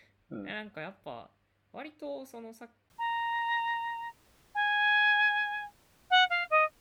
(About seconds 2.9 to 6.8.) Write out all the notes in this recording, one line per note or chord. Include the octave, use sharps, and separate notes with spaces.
A#5
G#5
F#5
F5
D#5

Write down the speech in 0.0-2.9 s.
うん。なんかやっぱ割とそのさ